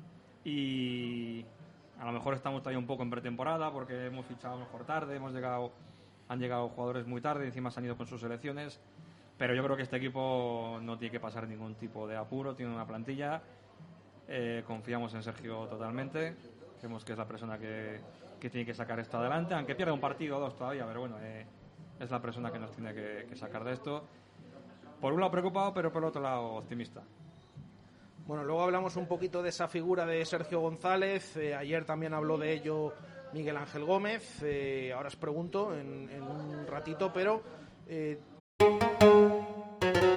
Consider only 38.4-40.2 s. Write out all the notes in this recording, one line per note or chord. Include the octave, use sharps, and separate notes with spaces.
G#3
A#3
G#3
F#3
F3
F#3